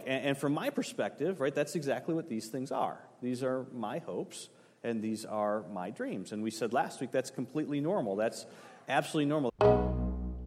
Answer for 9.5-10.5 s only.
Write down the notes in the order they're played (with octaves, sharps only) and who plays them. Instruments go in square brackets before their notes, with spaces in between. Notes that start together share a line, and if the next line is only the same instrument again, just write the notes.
[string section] B1 [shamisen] G#3 B3